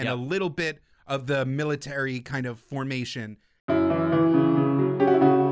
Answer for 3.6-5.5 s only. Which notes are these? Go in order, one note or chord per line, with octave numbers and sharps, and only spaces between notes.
F#2 E4
E3
E3
C#3
C#3
F#3
C#4 G4
F#4
E4
C#3 F#4